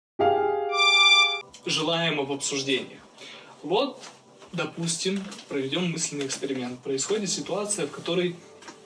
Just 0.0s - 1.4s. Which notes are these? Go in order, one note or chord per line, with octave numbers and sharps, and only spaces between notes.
G4 G#4 F5
D6